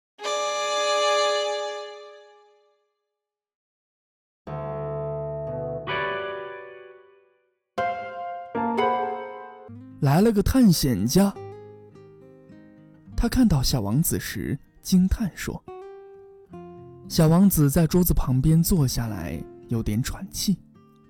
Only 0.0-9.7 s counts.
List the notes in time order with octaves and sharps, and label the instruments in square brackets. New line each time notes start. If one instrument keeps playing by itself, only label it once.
[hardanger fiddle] G#4 D5
[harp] D2
B2
[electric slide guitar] F#4 G4 B4 C#5 D5
[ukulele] C5 [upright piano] F5
[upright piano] A#3 A5
[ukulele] G#4 F#5 B5 [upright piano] A4 C5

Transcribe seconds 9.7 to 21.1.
来了个探险家！他看到小王子时惊叹说：“小王子在桌子旁边坐下来，有点喘气。